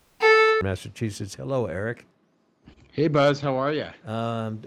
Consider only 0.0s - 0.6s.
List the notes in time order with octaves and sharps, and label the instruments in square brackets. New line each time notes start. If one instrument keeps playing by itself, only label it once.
[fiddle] A4